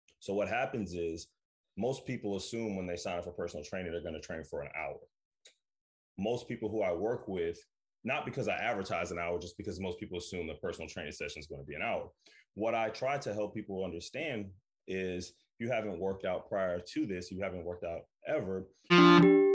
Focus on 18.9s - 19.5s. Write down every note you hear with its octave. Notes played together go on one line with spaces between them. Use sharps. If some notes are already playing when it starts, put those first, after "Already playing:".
Already playing: F3
D4
G4